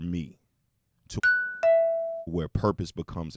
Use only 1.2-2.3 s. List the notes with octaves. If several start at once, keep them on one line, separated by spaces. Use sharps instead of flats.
F#6
E5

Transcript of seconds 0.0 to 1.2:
me to